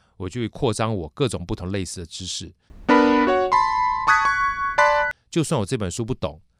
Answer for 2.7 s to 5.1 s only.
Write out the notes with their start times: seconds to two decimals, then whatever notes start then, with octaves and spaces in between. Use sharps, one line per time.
2.89 B3 D4 A#4 B4 B5
3.27 F#4 C#5 F#5
3.52 A5 B5 C6
4.07 A5 C#6 D#6 F#6 G#6 B6
4.25 C#6
4.78 D5 A5 B5 C6 F#6 B6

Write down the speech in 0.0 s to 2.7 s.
我就会扩张我各种不同类似的知识，